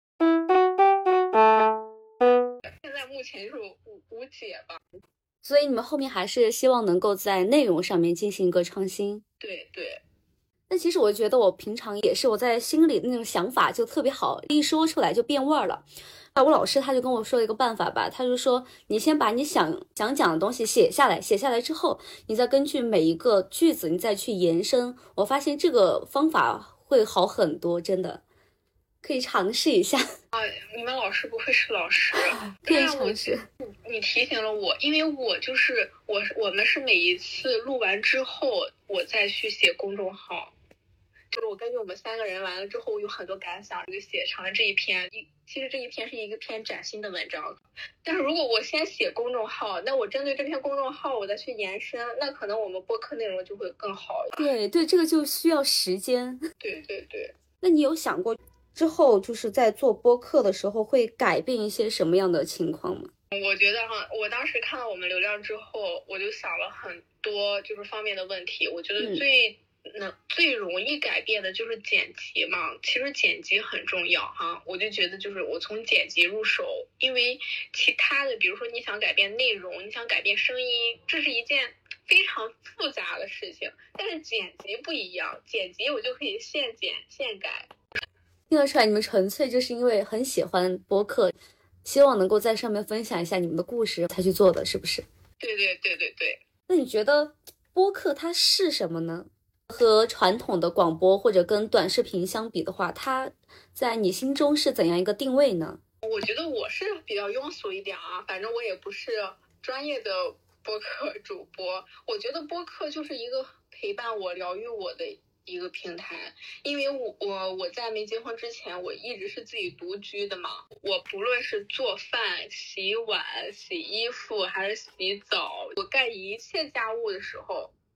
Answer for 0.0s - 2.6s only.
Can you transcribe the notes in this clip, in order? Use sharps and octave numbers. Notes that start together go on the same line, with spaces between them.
E4
F#4
G4
F#4
A3
B3